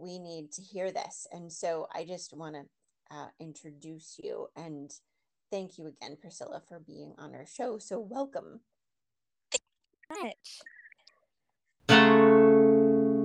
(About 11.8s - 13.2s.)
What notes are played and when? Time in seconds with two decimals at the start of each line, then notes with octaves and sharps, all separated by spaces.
11.89 C#3 A3 F#5 A5 A#5 C6